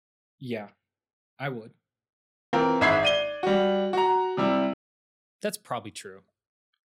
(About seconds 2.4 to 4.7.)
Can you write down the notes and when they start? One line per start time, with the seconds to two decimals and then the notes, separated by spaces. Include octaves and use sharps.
2.53 E3 C4 F4 A#4
2.81 G#1 G#2 E5 B5 G#6 C7
3.03 D5 D#7 G7
3.43 G3 F#4
3.93 F#4 A#5
4.37 C3 G3 E4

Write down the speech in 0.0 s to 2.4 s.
Yeah, I would.